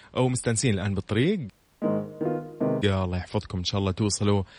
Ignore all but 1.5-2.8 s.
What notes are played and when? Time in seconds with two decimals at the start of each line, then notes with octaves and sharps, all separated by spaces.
1.82 G#2 D#3 G#3
2.21 D#3 B3 F4
2.61 C3 D#3 G#3 B3